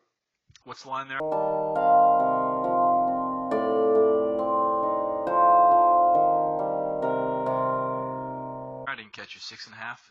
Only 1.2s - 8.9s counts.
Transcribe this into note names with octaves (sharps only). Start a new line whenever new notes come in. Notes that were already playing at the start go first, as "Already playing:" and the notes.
Already playing: D#3
G3 A5
C4 F5
C3
F3
C4
A2 D5
A2
C4
D#4
F3 C5
F3
D#3
G3
C3 A#4
C3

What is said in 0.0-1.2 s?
what's the line there?